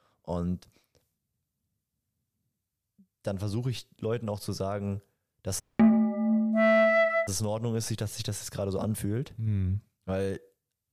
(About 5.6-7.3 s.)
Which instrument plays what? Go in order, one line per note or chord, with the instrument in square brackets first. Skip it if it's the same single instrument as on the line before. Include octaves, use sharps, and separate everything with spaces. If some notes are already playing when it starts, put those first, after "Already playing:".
[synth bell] A3
[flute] E5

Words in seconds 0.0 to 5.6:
Und dann versuche ich Leuten auch zu sagen, dass